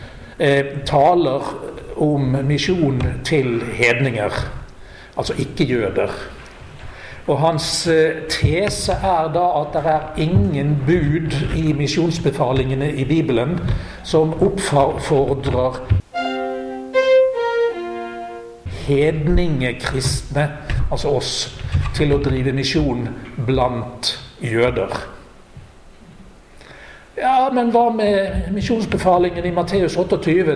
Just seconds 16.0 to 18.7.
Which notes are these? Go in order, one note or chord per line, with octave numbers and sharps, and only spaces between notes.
C4 G4 F5
C5
A#4
A#3 F4